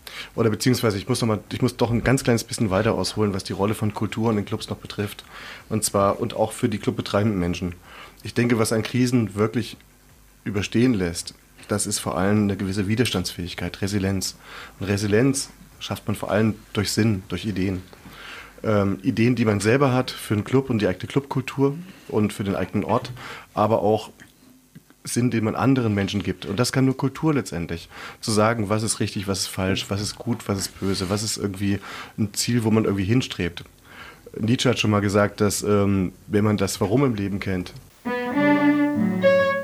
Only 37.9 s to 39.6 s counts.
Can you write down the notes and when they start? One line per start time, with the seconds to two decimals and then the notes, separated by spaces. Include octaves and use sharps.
38.06 B3
38.36 C#3 G3 D4
38.94 A2 F#3
39.22 C#5